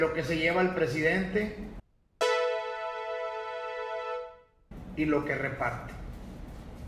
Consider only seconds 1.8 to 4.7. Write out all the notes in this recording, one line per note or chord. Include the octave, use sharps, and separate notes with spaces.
A4 B4 E5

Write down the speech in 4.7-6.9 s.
y lo que reparte.